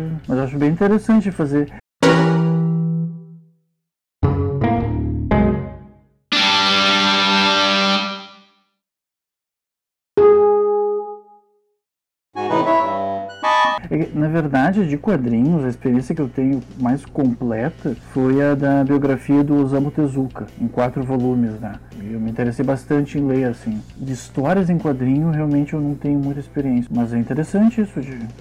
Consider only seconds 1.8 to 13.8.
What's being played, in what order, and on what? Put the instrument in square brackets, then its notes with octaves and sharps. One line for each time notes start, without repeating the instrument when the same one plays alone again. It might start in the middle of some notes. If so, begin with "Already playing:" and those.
[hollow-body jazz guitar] E3 G4 [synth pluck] C#4 A#4 B4
[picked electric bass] F#2 C#3
A2 A#3
D1 G1
B1 F#2 C#3 G#3
[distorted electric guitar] G3 D4
[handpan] G#4
[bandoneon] G#2 F#4 G#5
A2 C3 E3 D#4 B4
E4 C#5 E5
G2
F#6
D#5 G#5 A5 B5 C#6 D6